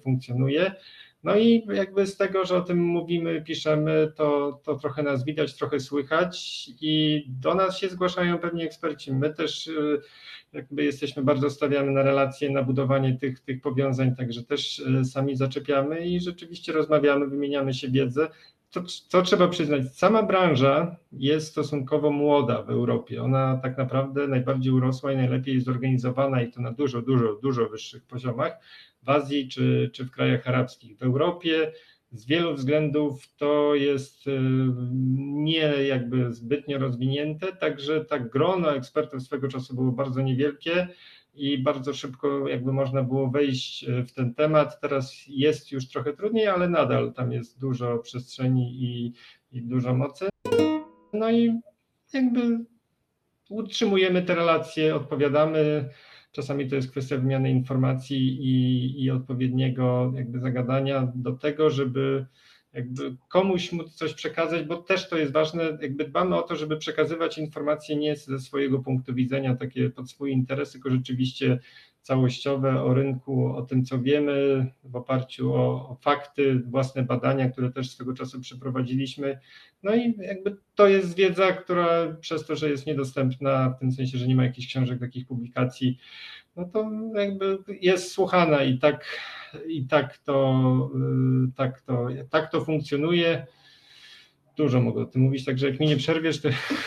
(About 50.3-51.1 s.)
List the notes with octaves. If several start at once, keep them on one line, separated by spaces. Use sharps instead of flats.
B4
A#4
D#4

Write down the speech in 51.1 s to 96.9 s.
No i jakby utrzymujemy te relacje, odpowiadamy Czasami to jest kwestia wymiany informacji i, i odpowiedniego jakby zagadania do tego, żeby jakby komuś móc coś przekazać, bo też to jest ważne, jakby dbamy o to, żeby przekazywać informacje nie ze swojego punktu widzenia, takie pod swój interes, tylko rzeczywiście całościowe o rynku, o tym, co wiemy, w oparciu o, o, fakty, własne badania, które też swego czasu przeprowadziliśmy. No i jakby to jest wiedza, która przez to, że jest niedostępna, w tym sensie, że nie ma jakichś książek, takich publikacji, no to jakby jest słuchana i tak, i tak to, y, tak to, tak to funkcjonuje. Dużo mogę o tym mówić, także jak mi nie przerwiesz, to